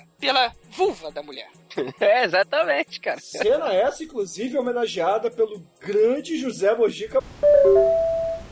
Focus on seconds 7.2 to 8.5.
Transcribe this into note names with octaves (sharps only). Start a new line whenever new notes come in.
D5
C#5
G4
E5
E5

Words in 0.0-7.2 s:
pela vulva da mulher. É, exatamente, cara. Cena essa, inclusive, homenageada pelo grande José Mojica